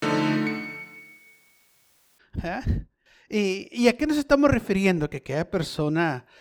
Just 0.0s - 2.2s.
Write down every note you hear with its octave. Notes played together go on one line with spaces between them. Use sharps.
D3 F3 A3 D#4
C#7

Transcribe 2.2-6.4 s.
¿Ah? ¿Y, a qué nos estamos refiriendo? ¿Que aquella persona